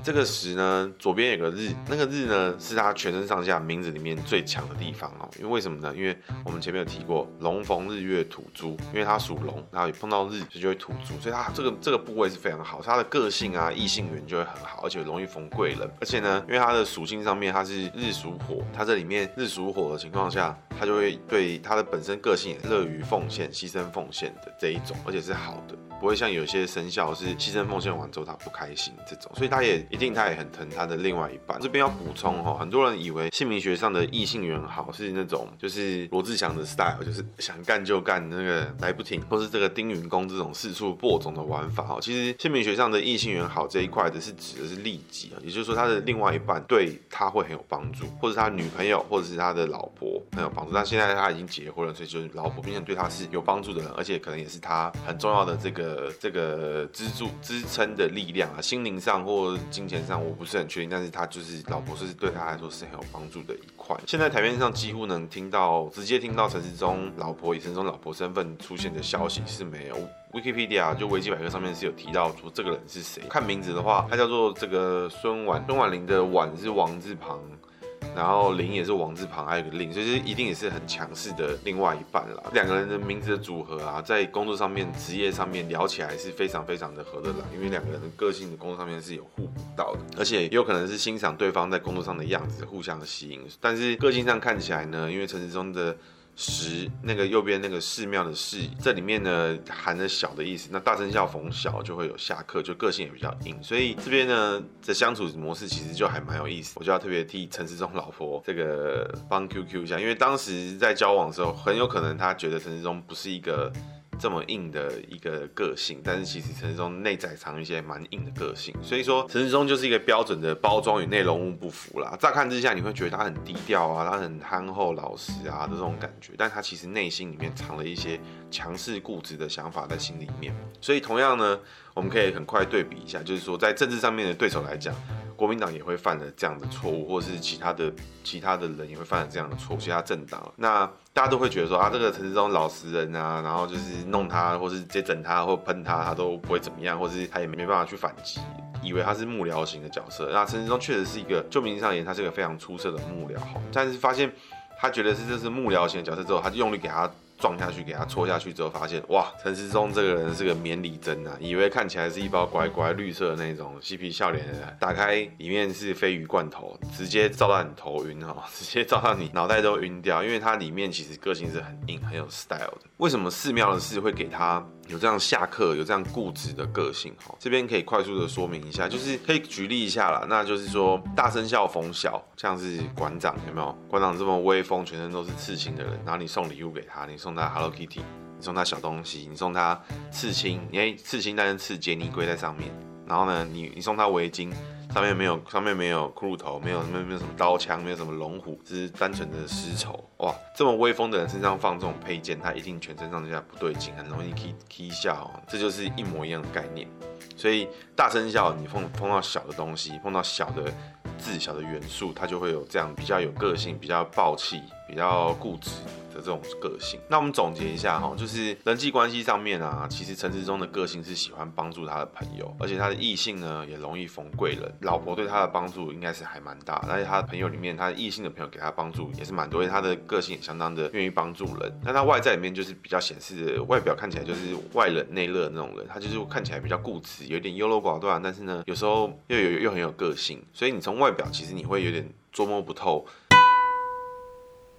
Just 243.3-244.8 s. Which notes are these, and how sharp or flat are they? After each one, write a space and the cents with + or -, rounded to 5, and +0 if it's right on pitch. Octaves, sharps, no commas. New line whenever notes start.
B4 +15